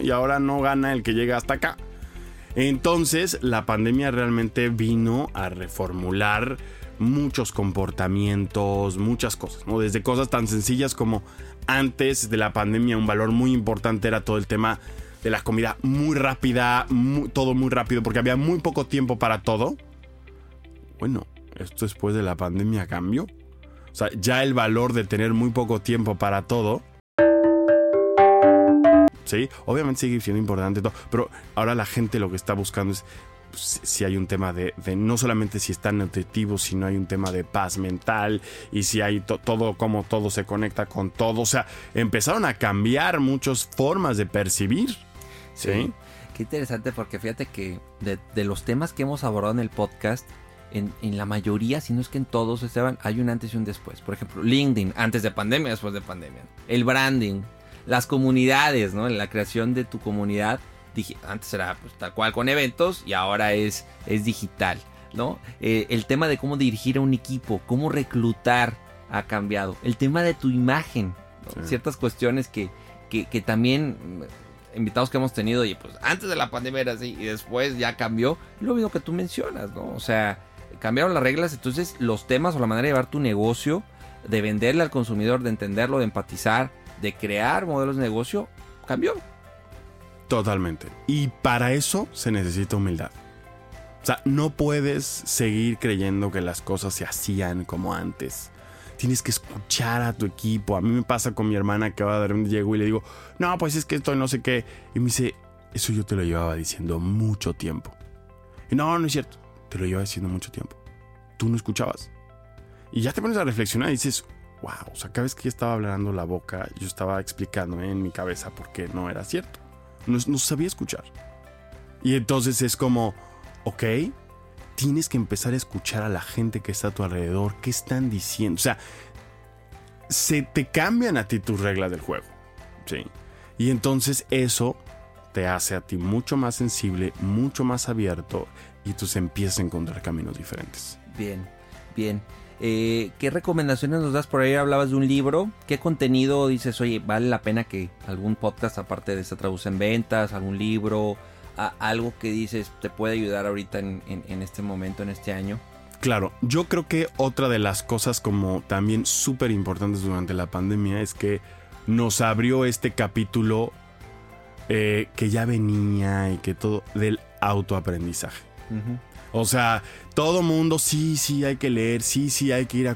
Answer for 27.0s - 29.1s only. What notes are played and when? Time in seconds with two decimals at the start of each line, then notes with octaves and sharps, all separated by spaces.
27.18 E4 D5
27.44 E4
27.68 D5
27.93 G4
28.18 G4 D5 G5
28.42 D4 D5
28.68 D4
28.84 E5
28.93 D4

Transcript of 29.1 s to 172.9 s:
¿sí? Obviamente sigue siendo importante todo, pero ahora la gente lo que está buscando es si hay un tema de, no solamente si están nutritivos, sino hay un tema de paz mental y si hay todo, como todo se conecta con todo. O sea, empezaron a cambiar muchas formas de percibir. Sí. Qué interesante porque fíjate que de, los temas que hemos abordado en el podcast, en, la mayoría, si no es que en todos, Esteban, hay un antes y un después. Por ejemplo, LinkedIn, antes de pandemia, después de pandemia. El branding, las comunidades, ¿no? La creación de tu comunidad antes era pues, tal cual con eventos y ahora es, es digital, ¿no? Eh, el tema de cómo dirigir a un equipo, cómo reclutar ha cambiado. El tema de tu imagen, ciertas cuestiones que, que, también mm, invitados que hemos tenido, y pues antes de la pandemia era así y después ya cambió, lo mismo que tú mencionas, ¿no? O sea, cambiaron las reglas, entonces los temas o la manera de llevar tu negocio, de venderle al consumidor, de entenderlo, de empatizar, de crear modelos de negocio, cambió. Totalmente. Y para eso se necesita humildad. O sea, no puedes seguir creyendo que las cosas se hacían como antes. Tienes que escuchar a tu equipo. A mí me pasa con mi hermana que va a dar un llego y le digo, no, pues es que esto no sé qué. Y me dice, eso yo te lo llevaba diciendo mucho tiempo. Y no, no es cierto. Te lo llevaba diciendo mucho tiempo. Tú no escuchabas. Y ya te pones a reflexionar y dices, wow, o sea, cada vez que estaba hablando la boca, yo estaba explicándome en mi cabeza por qué no era cierto. No, sabía escuchar. Y entonces es como, ok, tienes que empezar a escuchar a la gente que está a tu alrededor, qué están diciendo. O sea, se te cambian a ti tus reglas del juego. Sí. Y entonces eso te hace a ti mucho más sensible, mucho más abierto y tú empiezas a encontrar caminos diferentes. Bien, bien. Eh, ¿Qué recomendaciones nos das por ahí? Hablabas de un libro. ¿Qué contenido dices, oye, vale la pena que algún podcast, aparte de se traduce en ventas, algún libro, algo que dices te puede ayudar ahorita en, este momento, en este año? Claro, yo creo que otra de las cosas como también súper importantes durante la pandemia es que nos abrió este capítulo eh, que ya venía y que todo del autoaprendizaje. O sea, todo mundo, sí, sí hay que leer, sí, sí hay que ir a